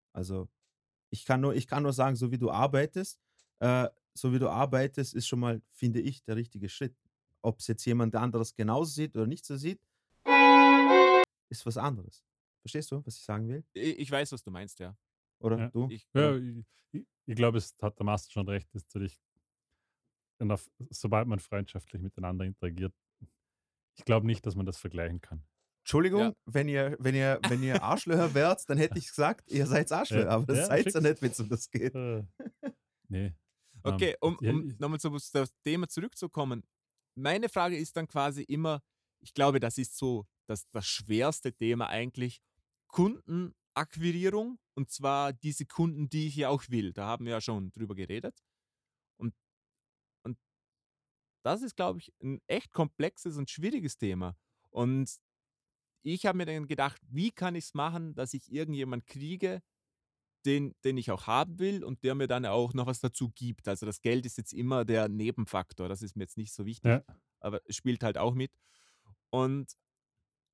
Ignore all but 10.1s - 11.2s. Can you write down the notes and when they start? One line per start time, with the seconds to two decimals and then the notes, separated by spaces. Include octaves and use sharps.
10.27 C#4 B4
10.88 F#4 C5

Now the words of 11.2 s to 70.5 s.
ist was anderes. Verstehst du, was ich sagen will? Ich, ich weiß, was du meinst, ja. Oder Ja. du? Ich, Ja, ich, ich, glaube, es hat der Master schon recht, dass natürlich, wenn auf, sobald man freundschaftlich miteinander interagiert, ich glaube nicht, dass man das vergleichen kann. Entschuldigung, Ja. wenn ihr, wenn ihr, wenn ihr Arschlöcher wärt, dann hätte ich gesagt, ihr seid Arschlöcher, Ja, aber das ja, seid ihr nicht, wenn es um das geht. Äh, nee. Okay, um, ja, um ich- nochmal zu das Thema zurückzukommen. Meine Frage ist dann quasi immer, ich glaube, das ist so das, das schwerste Thema eigentlich, Kundenakquirierung und zwar diese Kunden, die ich ja auch will. Da haben wir ja schon drüber geredet. Und, und das ist, glaube ich, ein echt komplexes und schwieriges Thema. Und ich habe mir dann gedacht, wie kann ich es machen, dass ich irgendjemand kriege, den, den ich auch haben will und der mir dann auch noch was dazu gibt. Also das Geld ist jetzt immer der Nebenfaktor, das ist mir jetzt nicht so wichtig, Ja. aber es spielt halt auch mit. Und